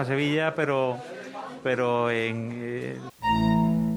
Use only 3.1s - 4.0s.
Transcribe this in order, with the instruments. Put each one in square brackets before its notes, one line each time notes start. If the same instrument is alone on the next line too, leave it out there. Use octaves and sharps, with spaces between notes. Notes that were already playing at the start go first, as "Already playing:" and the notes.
[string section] A1 A2 E3 A#5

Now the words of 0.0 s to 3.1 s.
Sevilla, pero, pero en eh,